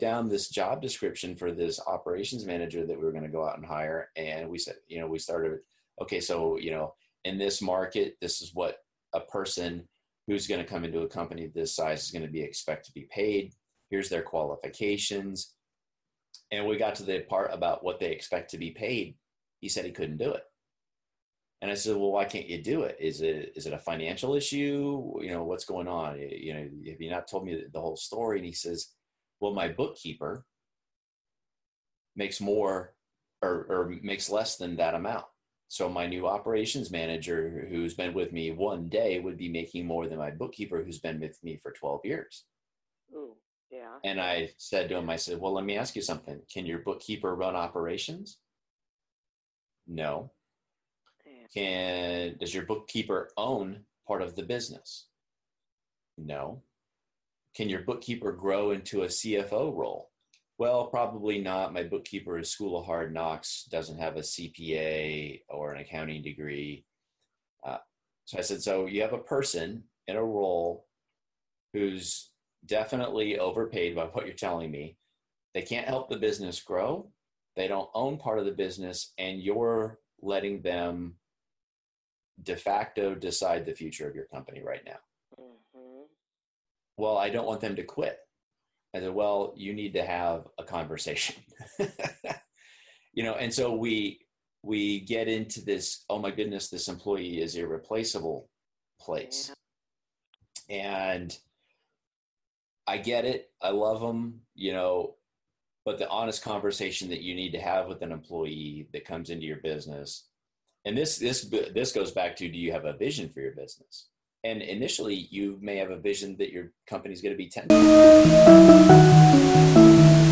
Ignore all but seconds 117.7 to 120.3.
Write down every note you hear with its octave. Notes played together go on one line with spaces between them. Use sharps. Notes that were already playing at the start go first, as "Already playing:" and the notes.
Already playing: A3 D#4 D#5
D#4
D#4
E3
F#3 E4 E5
D#4 E4 E5
D#3 F#4 F#5
D#3
C#4
D#3
A3 E4 E5
D#3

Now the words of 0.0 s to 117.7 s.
down this job description for this operations manager that we were going to go out and hire, and we said, you know, we started, okay, so, you know, in this market, this is what a person who's going to come into a company this size is going to be expect to be paid. Here's their qualifications. And we got to the part about what they expect to be paid. He said he couldn't do it. And I said, well, why can't you do it? Is it is it a financial issue? You know, what's going on? You know, have you not told me the whole story? And he says, well, my bookkeeper makes more or, or makes less than that amount. So my new operations manager who's been with me one day would be making more than my bookkeeper who's been with me for 12 years. Ooh, yeah. And I said to him, I said, well, let me ask you something. Can your bookkeeper run operations? No. yeah. Can, does your bookkeeper own part of the business? No. Can your bookkeeper grow into a CFO role? Well, probably not. My bookkeeper is School of Hard Knocks, doesn't have a CPA or an accounting degree. Uh, so I said, so you have a person in a role who's definitely overpaid by what you're telling me. They can't help the business grow. They don't own part of the business, and you're letting them de facto decide the future of your company right now. Mm-hmm. Well, I don't want them to quit. I said, well, you need to have a conversation. you know, and so we we get into this, oh my goodness, this employee is irreplaceable place. Yeah. And I get it. I love them, you know, but the honest conversation that you need to have with an employee that comes into your business. And this this this goes back to do you have a vision for your business? And initially, you may have a vision that your company is going to be 10